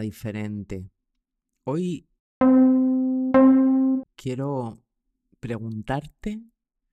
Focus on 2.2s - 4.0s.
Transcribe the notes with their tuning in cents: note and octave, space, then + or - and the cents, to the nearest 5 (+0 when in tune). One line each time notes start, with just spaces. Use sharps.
C4 -20
C4 +15